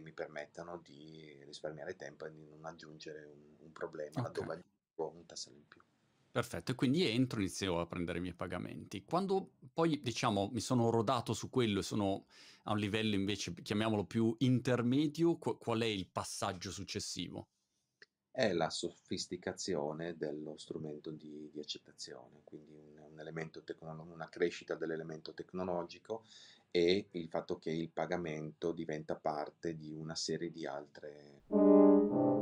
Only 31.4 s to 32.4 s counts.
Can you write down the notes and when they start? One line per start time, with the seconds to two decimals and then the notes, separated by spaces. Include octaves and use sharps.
31.51 G3 G#3 D4
32.09 A2 C3 E3 G#3 C4 D4